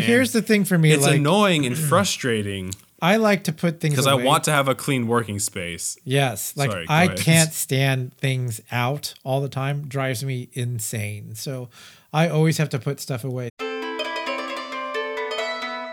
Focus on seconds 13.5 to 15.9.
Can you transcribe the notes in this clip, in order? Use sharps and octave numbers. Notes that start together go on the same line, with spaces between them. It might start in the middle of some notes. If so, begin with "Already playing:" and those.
C4 A4
E4
D#5
E4 D5
D#5
C4 C#5
D5
C4 C#5
D5
C4
A4
B3
D#5
B3 E5
B3